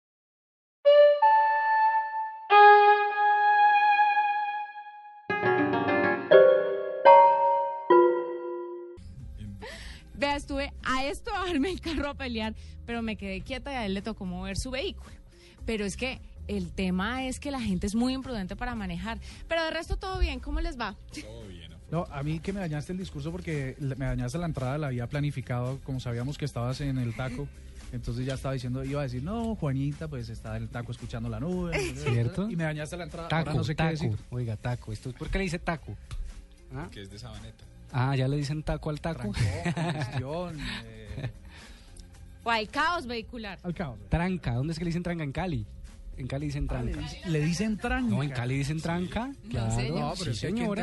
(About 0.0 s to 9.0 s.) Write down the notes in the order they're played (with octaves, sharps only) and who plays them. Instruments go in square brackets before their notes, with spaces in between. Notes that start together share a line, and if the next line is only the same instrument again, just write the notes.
[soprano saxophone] D5
A5
[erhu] G#4
G#5
[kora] G#4
B2 C#4
G2
A#3
C4 D4 F4
C#4
[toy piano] G4 B4 C5 D5 D#5
C#5 D#5 F#5 A5 A#5 C#6
F4 B4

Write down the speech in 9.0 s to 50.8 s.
Vea, estuve a esto a bajarme el carro a pelear, pero me quedé quieta y a él le tocó mover su vehículo. Pero es que el tema es que la gente es muy imprudente para manejar. Pero de resto todo bien, ¿cómo les va? Todo bien, afuera. No, a mí que me dañaste el discurso porque me dañaste la entrada, la había planificado, como sabíamos que estabas en el taco. Entonces ya estaba diciendo, iba a decir, no, Juanita, pues está en el taco escuchando la nube. ¿Cierto? Y me dañaste la entrada. Taco, Ahora no sé taco. qué decir. Oiga, taco. Esto, ¿Por qué le dice taco? ¿Ah? Que es de Sabaneta. Ah, ya le dicen taco al taco. Trancón, eh, O al caos vehicular. al caos. tranca. ¿Dónde es que le dicen tranca? En Cali. En Cali dicen Ah, le, tranca. dic- le dicen tranca. No, en Cali dicen tranca. Claro. señor. No, pero sí, que hay que señora.